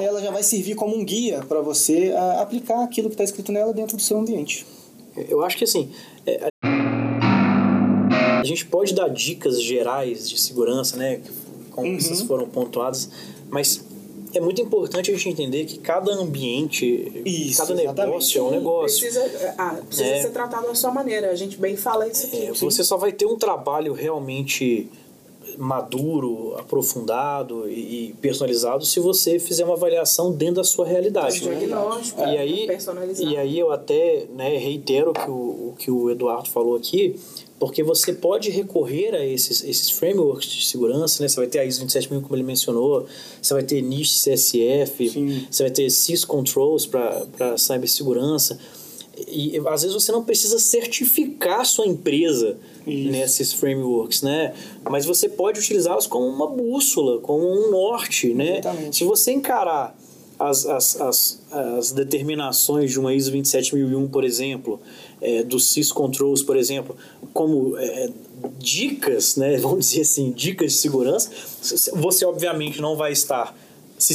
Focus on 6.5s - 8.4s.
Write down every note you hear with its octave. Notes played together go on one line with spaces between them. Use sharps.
A#2 C4 C#4
G#2 C#3 G3 B3 E4 A#5
A#3 C4 E4 F#4 C5 D#5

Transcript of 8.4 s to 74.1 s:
gente pode dar dicas gerais de segurança, né? Como uhum. essas foram pontuadas, mas é muito importante a gente entender que cada ambiente, Isso, cada negócio é um negócio. Precisa, ah, precisa é, ser tratado da sua maneira. A gente bem fala isso aqui. É, você só vai ter um trabalho realmente maduro, aprofundado e personalizado se você fizer uma avaliação dentro da sua realidade. Né? Diagnóstico, e aí, e aí eu até né, reitero que o, o que o Eduardo falou aqui, porque você pode recorrer a esses, esses frameworks de segurança, né? Você vai ter a ISO 27000, como ele mencionou, você vai ter NIST CSF, Sim. você vai ter SIS Controls para cibersegurança. E às vezes você não precisa certificar sua empresa Isso. nesses frameworks, né? Mas você pode utilizá-los como uma bússola, como um norte, né? Se você encarar as, as, as, as determinações de uma ISO 27001, por exemplo, é, do SysControls, por exemplo, como é, dicas, né, vamos dizer assim, dicas de segurança, você obviamente não vai estar se